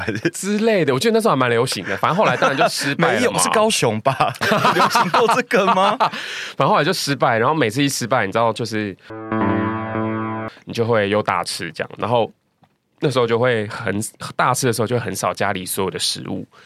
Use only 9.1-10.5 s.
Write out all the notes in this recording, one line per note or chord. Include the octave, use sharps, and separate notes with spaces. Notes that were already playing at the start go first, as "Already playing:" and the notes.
Already playing: A2
A2
G2
A2
A2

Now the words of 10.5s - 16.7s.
你就会又大吃这样，然后。那时候就会很大吃的时候就很少家里所有的食物，